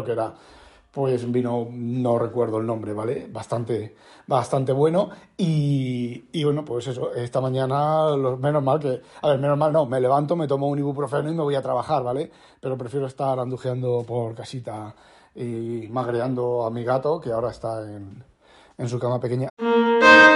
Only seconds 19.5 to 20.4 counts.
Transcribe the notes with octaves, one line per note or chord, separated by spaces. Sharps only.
A#3
D#4 C5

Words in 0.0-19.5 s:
que era pues vino, no recuerdo el nombre, ¿vale? Bastante, bastante bueno. Y, y bueno, pues eso, esta mañana, menos mal que, a ver, menos mal no, me levanto, me tomo un ibuprofeno y me voy a trabajar, ¿vale? Pero prefiero estar andujeando por casita y magreando a mi gato, que ahora está en, en su cama pequeña.